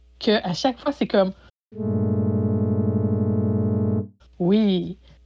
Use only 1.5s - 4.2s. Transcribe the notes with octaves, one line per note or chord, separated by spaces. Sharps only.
G2 A#2 G#3 A3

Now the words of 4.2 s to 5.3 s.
oui,